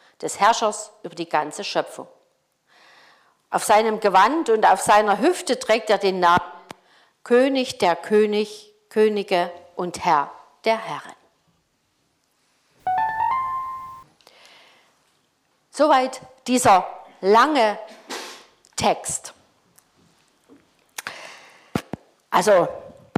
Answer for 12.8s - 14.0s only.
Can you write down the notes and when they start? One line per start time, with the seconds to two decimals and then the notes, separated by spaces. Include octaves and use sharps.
12.87 F#5
12.98 A5
13.09 A5
13.20 A#5
13.31 C6